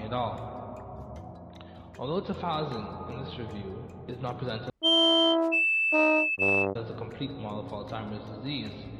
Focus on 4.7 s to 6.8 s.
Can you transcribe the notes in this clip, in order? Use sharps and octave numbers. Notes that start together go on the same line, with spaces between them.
E4 G7
E7
D#4
G2 E7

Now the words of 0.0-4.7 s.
et al. Although tafazin in this review is not presented